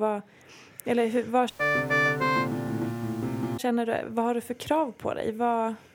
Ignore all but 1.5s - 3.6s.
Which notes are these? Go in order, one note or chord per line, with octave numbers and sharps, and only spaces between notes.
D3 D5
C3
D3 D5
D3
C3 C5
A#2
A#2
A2
A#2
A2
C3
A#2